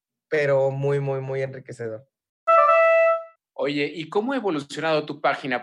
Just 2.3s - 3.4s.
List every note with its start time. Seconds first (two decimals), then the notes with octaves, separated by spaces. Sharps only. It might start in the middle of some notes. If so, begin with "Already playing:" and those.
2.48 E5
2.58 D5
2.68 E5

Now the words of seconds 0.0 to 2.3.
pero muy, muy, muy enriquecedor.